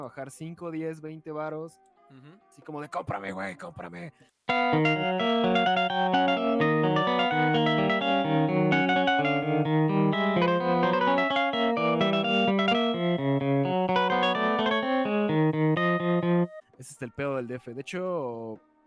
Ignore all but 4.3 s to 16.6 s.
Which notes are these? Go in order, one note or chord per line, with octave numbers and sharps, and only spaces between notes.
B3 F5
D#3
F5
F#3
A#3 E5
F#3
F5
F#3 F#5
F5
F#3 G5
C#4 F#5
F5
A#3 E5
D#3 D#5
F#3
D5
B3
F5
D#3 F#5
A#3
E5
G3
E5
C#4 F5
D#3
F#3
C#4 F#5
F#5
C#4
F#5
D3
F5
D#3
D#3
G3
G#3 E5
F3
B4
C5
B3
F#3 C5
C5
B4
C#4
E5
C#4
F5
A#3 E5
E3 D5
G3 E5
E5
A#3 F5
G3
E5
F5
A#3 E5
F3
C#3
C#3
F#3
F#3
B4
B3 C5
C#5
A3 D5
A3
C5
C#5
C4
G#3
D#3
D#3
F3 D#5
F3
F3